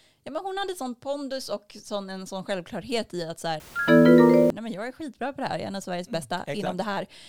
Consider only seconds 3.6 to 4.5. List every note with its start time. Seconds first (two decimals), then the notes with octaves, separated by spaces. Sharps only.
3.76 F6 G#6
3.88 E3 B3 E4 A4 D5 G#6
4.05 B3 F4 B4
4.18 A#4 A#5 D6
4.29 C5 D5